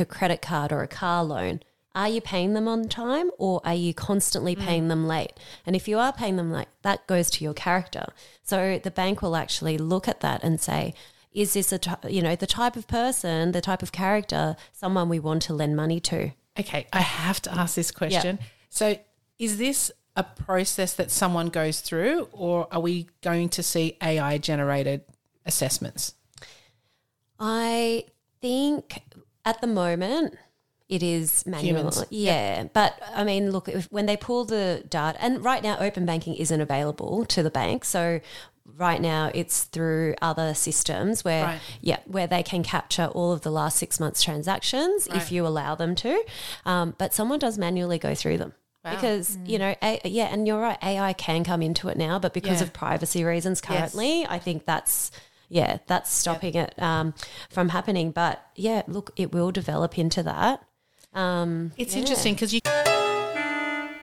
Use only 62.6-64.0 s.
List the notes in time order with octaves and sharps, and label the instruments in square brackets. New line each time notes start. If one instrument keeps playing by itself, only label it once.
[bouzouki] D4 G#5
[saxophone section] B2 G#4 [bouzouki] E5
[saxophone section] D4 D#4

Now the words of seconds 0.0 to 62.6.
a credit card or a car loan, are you paying them on time or are you constantly Mm. paying them late? And if you are paying them late, that goes to your character. So the bank will actually look at that and say, is this a you know the type of person, the type of character, someone we want to lend money to? Okay, I have to ask this question. So, is this a process that someone goes through, or are we going to see AI generated assessments? I think at the moment it is manual. Humans. Yeah. But I mean, look, if, when they pull the data, and right now open banking isn't available to the bank. So right now it's through other systems where, Right. yeah, where they can capture all of the last six months transactions Right. if you allow them to. Um, but someone does manually go through them. Wow. Because you know, a, yeah, and you're right. AI can come into it now, but because Yeah. of privacy reasons, currently, I think that's yeah, that's stopping it um, from happening. But yeah, look, it will develop into that. Um, It's interesting because you